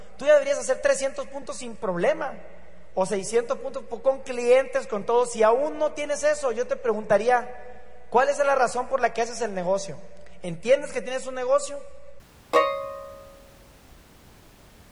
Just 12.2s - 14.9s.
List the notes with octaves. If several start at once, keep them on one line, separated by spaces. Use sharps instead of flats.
C5 C#5 D#5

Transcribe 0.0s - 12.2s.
tú ya deberías hacer 300 puntos sin problema, o 600 puntos con clientes, con todo. Si aún no tienes eso, yo te preguntaría, ¿cuál es la razón por la que haces el negocio? ¿Entiendes que tienes un negocio?